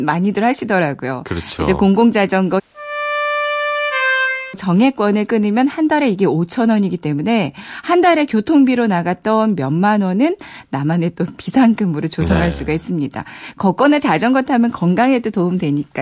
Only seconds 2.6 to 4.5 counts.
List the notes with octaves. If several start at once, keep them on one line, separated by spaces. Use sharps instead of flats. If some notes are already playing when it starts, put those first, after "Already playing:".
D5
C5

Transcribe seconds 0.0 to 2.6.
많이들 하시더라고요. 그렇죠. 이제 공공 자전거